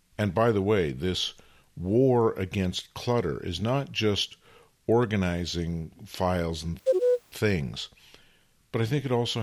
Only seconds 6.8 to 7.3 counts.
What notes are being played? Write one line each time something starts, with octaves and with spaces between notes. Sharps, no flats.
C5
F#4
B4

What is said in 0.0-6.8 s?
And by the way, this war against clutter is not just organizing files and